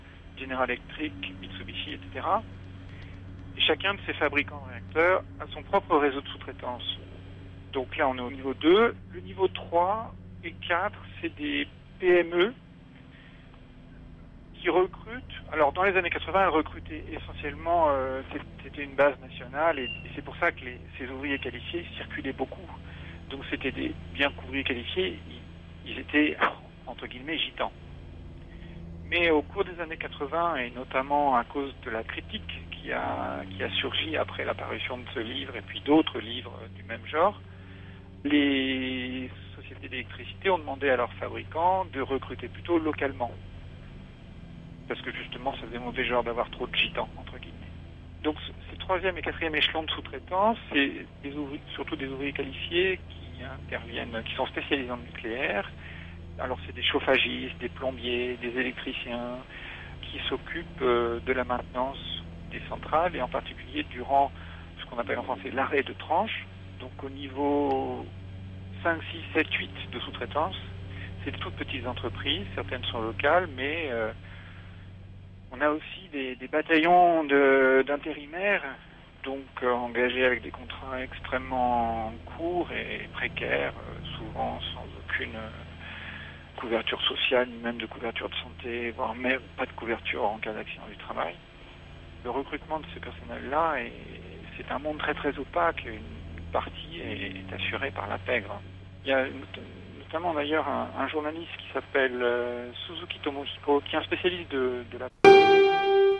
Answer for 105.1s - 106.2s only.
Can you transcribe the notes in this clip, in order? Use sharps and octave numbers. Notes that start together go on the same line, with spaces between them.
G4 D7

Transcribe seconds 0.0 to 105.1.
General Electric, Mitsubishi, etc. Et chacun de ces fabricants de réacteurs a son propre réseau de sous-traitance. Donc là, on est au niveau 2. Le niveau 3 et 4, c'est des PME qui recrute. Alors dans les années 80, elle recrutait essentiellement, euh, c'était une base nationale et, c'est pour ça que les, ces ouvriers qualifiés circulaient beaucoup. Donc c'était des bien ouvriers qualifiés, ils, ils, étaient entre guillemets gitans. Mais au cours des années 80 et notamment à cause de la critique qui a, qui a surgi après l'apparition de ce livre et puis d'autres livres du même genre, les sociétés d'électricité ont demandé à leurs fabricants de recruter plutôt localement parce que justement ça faisait mauvais genre d'avoir trop de gitans, entre guillemets. Donc ces troisième et quatrième échelons de sous-traitance, c'est surtout des ouvriers qualifiés qui interviennent, qui sont spécialisés en nucléaire. Alors c'est des chauffagistes, des plombiers, des électriciens qui s'occupent euh, de la maintenance des centrales et en particulier durant ce qu'on appelle en français l'arrêt de tranche. Donc au niveau 5, 6, 7, 8 de sous-traitance, c'est de toutes petites entreprises, certaines sont locales, mais euh, on a aussi des, bataillons d'intérimaires, donc euh, engagés avec des contrats extrêmement courts et précaires, euh, souvent sans aucune euh, couverture sociale, ni même de couverture de santé, voire même pas de couverture en cas d'accident du travail. Le recrutement de ces personnels-là, c'est un monde très très opaque. Une partie est, assurée par la pègre. Notamment d'ailleurs un, journaliste qui s'appelle euh, Suzuki Tomohiko, qui est un spécialiste de, la